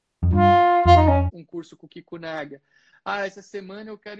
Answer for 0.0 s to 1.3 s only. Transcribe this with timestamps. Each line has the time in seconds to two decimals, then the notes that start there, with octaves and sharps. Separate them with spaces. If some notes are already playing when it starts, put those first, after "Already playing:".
0.23 F2
0.33 G2 F4
0.86 F2 F4
0.96 D#4
1.08 C#4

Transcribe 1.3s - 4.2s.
um curso com o Kikunaga. Ah, essa semana eu quero